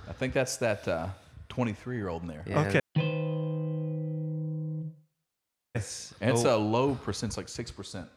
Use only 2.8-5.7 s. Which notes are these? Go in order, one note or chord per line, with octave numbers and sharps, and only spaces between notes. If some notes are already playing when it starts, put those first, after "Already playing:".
D#3 B4 C5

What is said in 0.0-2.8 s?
I think that's that uh, 23 year old in there. Yeah, Okay.